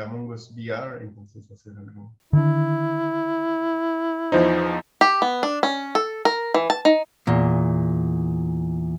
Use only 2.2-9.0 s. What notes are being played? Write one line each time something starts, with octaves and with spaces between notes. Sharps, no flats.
D3 D#3 D4 E4
E2 F3 D#4 C5
G4
B3
D4
C#4
A4
A#4
E3
A5
D#4
E2 A#2